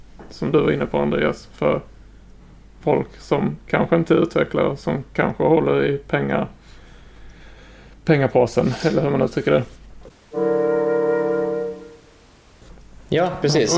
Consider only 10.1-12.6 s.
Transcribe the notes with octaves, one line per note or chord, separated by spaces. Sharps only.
D3 F#3 E4 A#4